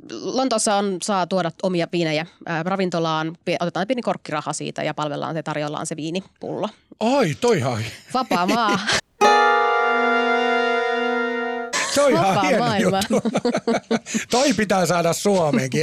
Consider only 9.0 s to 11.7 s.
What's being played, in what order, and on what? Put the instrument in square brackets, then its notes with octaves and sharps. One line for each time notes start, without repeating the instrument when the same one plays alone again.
[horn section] B3 A#4 F5 [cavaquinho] G#4 D5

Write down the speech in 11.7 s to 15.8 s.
toi ihan vapaa hieno maailma. juttu. toi pitää saada Suomeenkin.